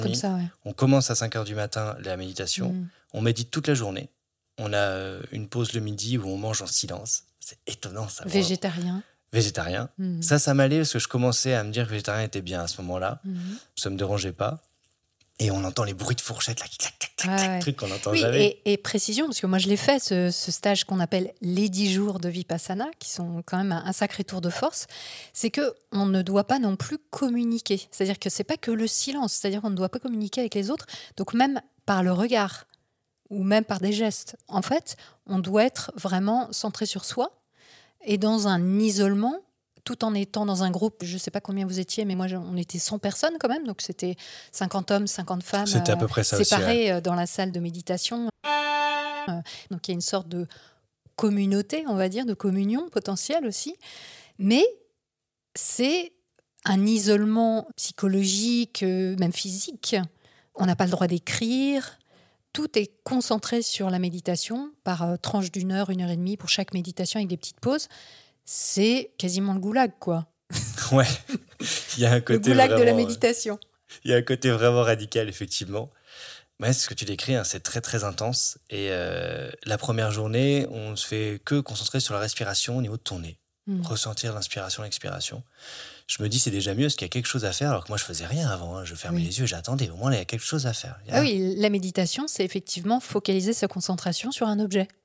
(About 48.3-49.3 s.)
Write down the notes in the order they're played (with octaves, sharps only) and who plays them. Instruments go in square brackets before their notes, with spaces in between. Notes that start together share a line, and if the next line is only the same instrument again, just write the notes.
[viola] D4 A5